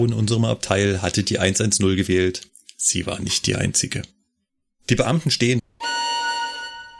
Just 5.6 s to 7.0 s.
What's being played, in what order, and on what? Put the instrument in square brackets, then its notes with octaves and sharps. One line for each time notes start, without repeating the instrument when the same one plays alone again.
[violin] A#5 F#6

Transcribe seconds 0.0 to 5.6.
in unserem Abteil hatte die 110 gewählt. Sie war nicht die einzige. Die Beamten stehen